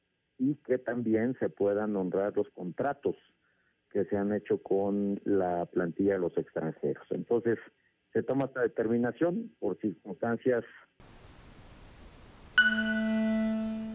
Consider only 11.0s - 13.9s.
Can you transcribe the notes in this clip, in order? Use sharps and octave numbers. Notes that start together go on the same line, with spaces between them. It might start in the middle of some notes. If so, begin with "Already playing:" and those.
A3 F#6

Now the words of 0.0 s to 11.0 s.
y que también se puedan honrar los contratos que se han hecho con la plantilla de los extranjeros. Entonces, se toma esta determinación por circunstancias